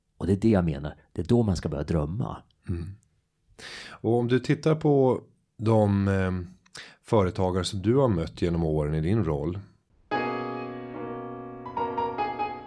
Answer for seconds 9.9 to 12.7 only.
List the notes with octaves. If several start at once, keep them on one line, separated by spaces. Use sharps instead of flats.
B2 A#3 C#4 G#4 G#5
B2 A#3 C#4
B5
B2 A#3 C#4 A#4 A#5
A#4 A#5
G#4 G#5
G#4 G#5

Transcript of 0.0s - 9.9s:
Och det är det jag menar, det är då man ska börja drömma. Mm. Och om du tittar på de eh, företagare som du har mött genom åren i din roll.